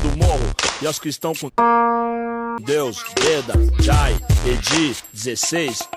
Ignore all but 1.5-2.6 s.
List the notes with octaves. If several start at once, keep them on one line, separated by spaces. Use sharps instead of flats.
A#3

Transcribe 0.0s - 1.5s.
do Morro, e aos que estão com